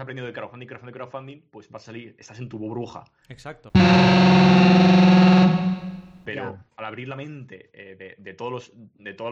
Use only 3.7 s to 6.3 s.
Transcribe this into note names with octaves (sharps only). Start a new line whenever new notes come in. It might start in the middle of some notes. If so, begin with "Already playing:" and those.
F#3 F4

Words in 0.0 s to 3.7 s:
aprendiendo de crowdfunding, crowdfunding, crowdfunding, pues vas a salir, estás en tu burbuja. Exacto.